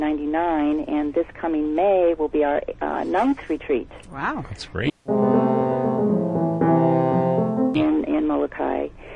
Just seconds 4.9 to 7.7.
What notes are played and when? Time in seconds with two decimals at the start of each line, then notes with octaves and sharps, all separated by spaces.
5.08 C3 G#3
5.22 B3
5.33 A3
5.60 B3
5.71 B3
5.84 A3
5.98 G#3
6.10 A2 F3
6.35 E3
6.61 C3 E3
7.12 F3
7.37 A3
7.57 C4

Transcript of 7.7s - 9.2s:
in, in Molokai.